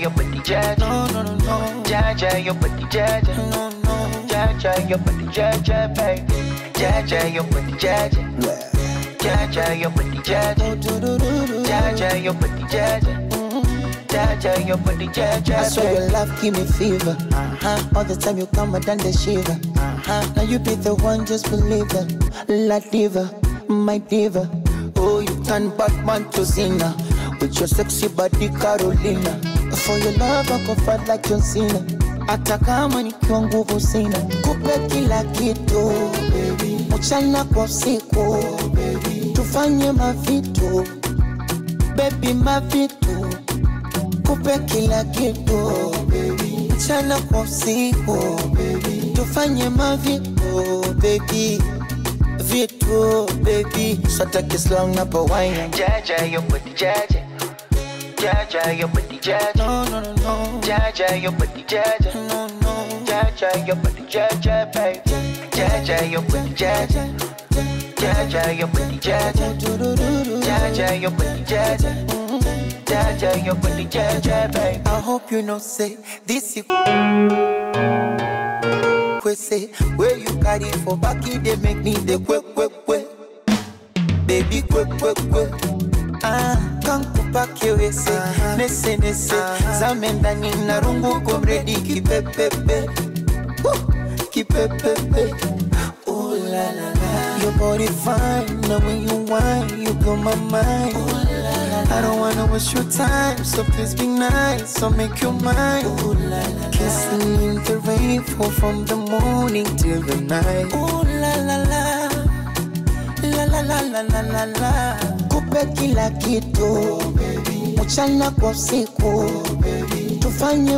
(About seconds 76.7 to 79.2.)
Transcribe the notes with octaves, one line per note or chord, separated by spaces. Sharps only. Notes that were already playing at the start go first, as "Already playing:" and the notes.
Already playing: F#4
G#3
G#3
A#2
A#2
A#2 A#4
G#4
A#4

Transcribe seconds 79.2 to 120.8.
say where you carry for back they make me the quick quick quick baby quick quick quick ah kankupa kiwese nese nese zame ndani na rungu komredi kipepepe uh, kipepepe Ooh la la la Your body fine, now when you whine, you blow my mind. Ooh la la la I don't wanna waste your time, so please be nice, so make you mine. Ooh la la la Kissing in the rain, fall from the morning till the night. Ooh la la la La la la la la. La la Kupe kila kitu. Mchana kwa usiku Tufanye